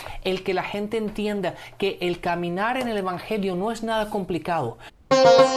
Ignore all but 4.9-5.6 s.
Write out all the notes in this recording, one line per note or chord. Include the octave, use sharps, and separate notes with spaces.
C4
A#3
C4